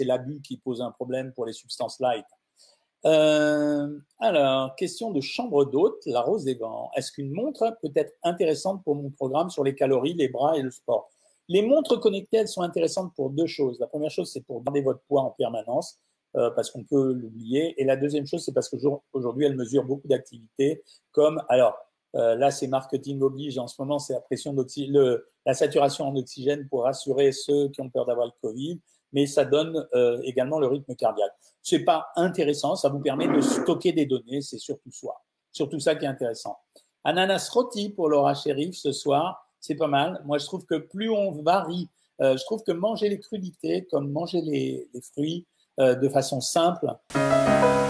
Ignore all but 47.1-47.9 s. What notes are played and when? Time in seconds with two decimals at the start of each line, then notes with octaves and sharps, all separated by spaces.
47.15 C#3 D#5
47.30 E5
47.46 C#2 D#5
47.62 B4